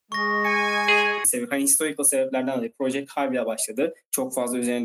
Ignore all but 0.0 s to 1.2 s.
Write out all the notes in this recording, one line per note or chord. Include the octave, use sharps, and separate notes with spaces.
G#3 C#6 A#6
G#5 C#7
G#4